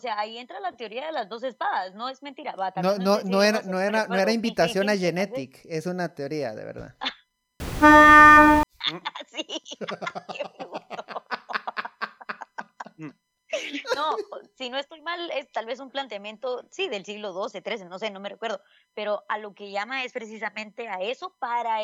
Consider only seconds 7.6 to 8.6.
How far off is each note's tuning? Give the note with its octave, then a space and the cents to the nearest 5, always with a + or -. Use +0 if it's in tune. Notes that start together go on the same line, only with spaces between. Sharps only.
D4 +45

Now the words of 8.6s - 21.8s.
Sí, qué bruto. No, si no estoy mal, es tal vez un planteamiento, sí, del siglo XII, XIII, no sé, no me recuerdo, pero a lo que llama es precisamente a eso para